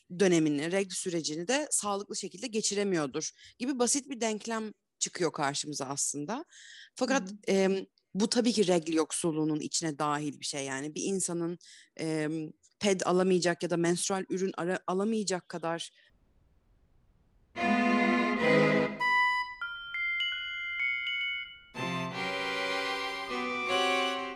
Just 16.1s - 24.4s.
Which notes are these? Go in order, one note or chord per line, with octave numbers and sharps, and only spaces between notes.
G#3 A3 B3 F4
D#3 G#3 C4 E4 G#4 B4
B5
F6
C7
F#7
F#6
C#7
F#7
F#7
C3 F3 A5
F#3 C#4 G4 A#4 B4 C6
B3 F#4 B4 D6
C4 F#4 G4 C#5 F#5